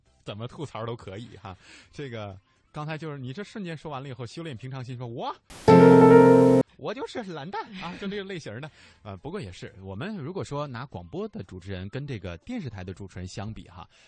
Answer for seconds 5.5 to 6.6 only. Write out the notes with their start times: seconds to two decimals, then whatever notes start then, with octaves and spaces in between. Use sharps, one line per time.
5.68 C3 F3 G#3 C4 A4
5.80 A#4
5.91 A4
6.01 A4
6.11 A#4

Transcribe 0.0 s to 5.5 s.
怎么吐槽都可以哈。这个刚才就是你这瞬间说完了以后，修炼平常心，说我